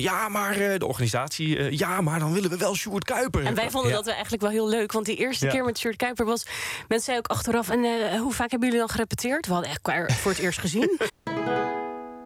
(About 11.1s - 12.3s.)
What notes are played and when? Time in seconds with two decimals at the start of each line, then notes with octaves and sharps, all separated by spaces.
11.27 E4
11.37 G#4
11.46 B3
11.56 G#4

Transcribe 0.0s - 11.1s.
ja, maar eh, de organisatie, eh, ja, maar dan willen we wel Sjoerd Kuiper. En wij vonden Ja. dat we eigenlijk wel heel leuk. Want die eerste Ja. keer met Sjoerd Kuiper was... Mensen zeiden ook achteraf... En eh, hoe vaak hebben jullie dan gerepeteerd? We hadden echt voor het eerst gezien.